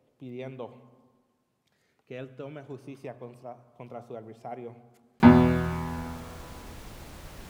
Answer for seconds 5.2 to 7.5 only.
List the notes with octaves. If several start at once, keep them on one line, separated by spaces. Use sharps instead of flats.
E2 B2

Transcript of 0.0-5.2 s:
pidiendo que él tome justicia contra, contra su adversario.